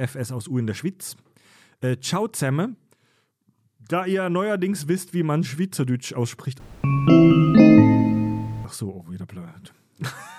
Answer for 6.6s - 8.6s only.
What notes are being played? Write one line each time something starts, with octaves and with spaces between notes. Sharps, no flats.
C#3
E3 C4 E4
D#3
A3 C4 D#4
A2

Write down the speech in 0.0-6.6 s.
FS aus U in der Schweiz. Äh, Ciao zusammen. Da ihr neuerdings wisst, wie man Schweizerdeutsch ausspricht.